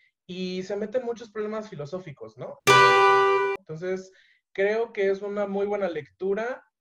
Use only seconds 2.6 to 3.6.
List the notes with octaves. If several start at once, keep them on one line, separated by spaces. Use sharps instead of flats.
G4 B4